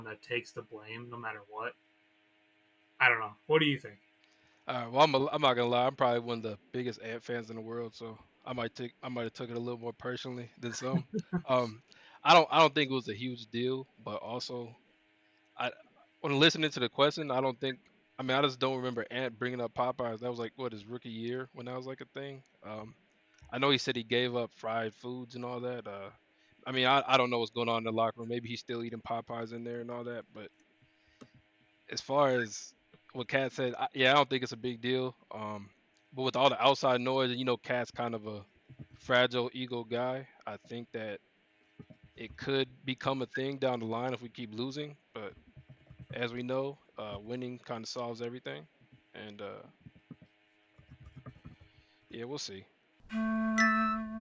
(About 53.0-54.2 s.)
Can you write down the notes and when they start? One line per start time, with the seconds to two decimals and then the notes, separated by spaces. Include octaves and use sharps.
53.11 A3
53.58 E6 A6 B6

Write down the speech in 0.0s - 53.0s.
that takes the blame no matter what. I don't know. What do you think? Uh, well, I'm, a, I'm not gonna lie. I'm probably one of the biggest Ant fans in the world, so I might take I might have took it a little more personally than some. um, I don't I don't think it was a huge deal, but also, I when listening to the question, I don't think I mean I just don't remember Ant bringing up Popeyes. That was like what his rookie year when that was like a thing. Um, I know he said he gave up fried foods and all that. Uh, I mean I, I don't know what's going on in the locker room. Maybe he's still eating Popeyes in there and all that, but as far as what Cat said, I, yeah, I don't think it's a big deal. Um, but with all the outside noise, you know, Cat's kind of a fragile ego guy. I think that it could become a thing down the line if we keep losing. But as we know, uh, winning kind of solves everything. And uh, yeah, we'll see.